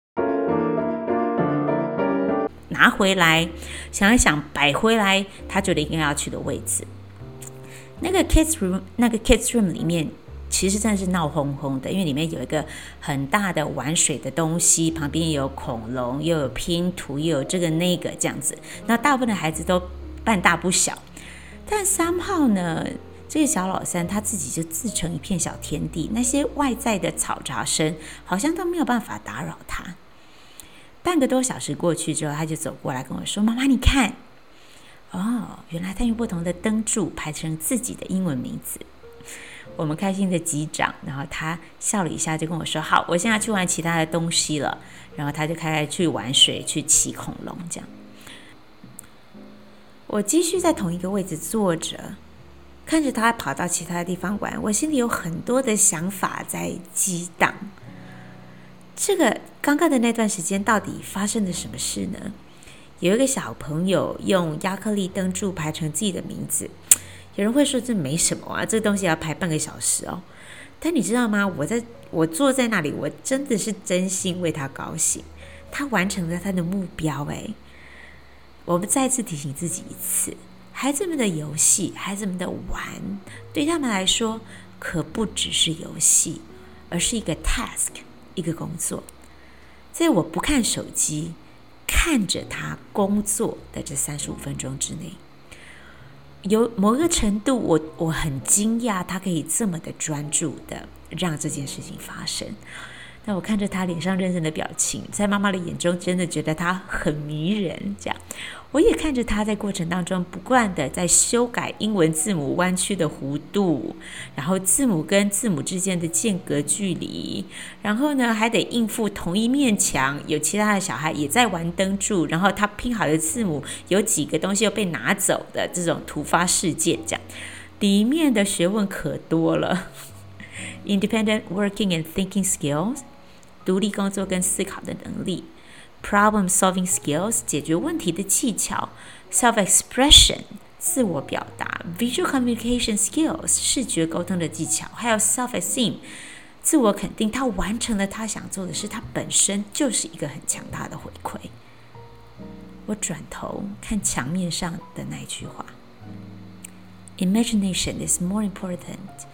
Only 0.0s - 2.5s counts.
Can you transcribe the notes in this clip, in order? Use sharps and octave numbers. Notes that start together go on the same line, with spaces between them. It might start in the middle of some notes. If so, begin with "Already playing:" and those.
A3 C#4 F4 A#4
E3 A#3 D4 A4
A#3 E4 A#4
A#3 D4 F4
D3 F3 A3 D4 A4
A#3 E4 A#4 D5
G3 C#4 E4 A#4 D5
A3 D4 G4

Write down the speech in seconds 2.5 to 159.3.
拿回来，想一想摆回来他觉得应该要去的位置。那个 kids room，那个 kids room 里面 其实真的是闹哄哄的，因为里面有一个很大的玩水的东西，旁边有恐龙，又有拼图，又有这个那个这样子。那大部分的孩子都半大不小，但三号呢？这个小老三他自己就自成一片小天地，那些外在的嘈杂声好像都没有办法打扰他。半个多小时过去之后，他就走过来跟我说：“妈妈，你看，哦，原来他用不同的灯柱排成自己的英文名字。”我们开心的击掌，然后他笑了一下，就跟我说：“好，我现在去玩其他的东西了。”然后他就开始去玩水，去骑恐龙。这样，我继续在同一个位置坐着，看着他跑到其他的地方玩，我心里有很多的想法在激荡。这个刚刚的那段时间到底发生了什么事呢？有一个小朋友用亚克力灯柱排成自己的名字。有人会说这没什么啊，这东西要排半个小时哦。但你知道吗？我在我坐在那里，我真的是真心为他高兴。他完成了他的目标诶。我们再次提醒自己一次：孩子们的游戏，孩子们的玩，对他们来说可不只是游戏，而是一个 task，一个工作。在我不看手机，看着他工作的这三十五分钟之内。有某个程度，我我很惊讶，他可以这么的专注的让这件事情发生。那我看着他脸上认真的表情，在妈妈的眼中，真的觉得他很迷人。这样，我也看着他在过程当中不断的在修改英文字母弯曲的弧度，然后字母跟字母之间的间隔距离，然后呢还得应付同一面墙有其他的小孩也在玩灯柱，然后他拼好的字母有几个东西又被拿走的这种突发事件，这样里面的学问可多了。Independent working and thinking skills。独立工作跟思考的能力，problem-solving skills 解决问题的技巧，self-expression 自我表达，visual communication skills 视觉沟通的技巧，还有 self-esteem 自我肯定，他完成了他想做的事，他本身就是一个很强大的回馈。我转头看墙面上的那一句话：Imagination is more important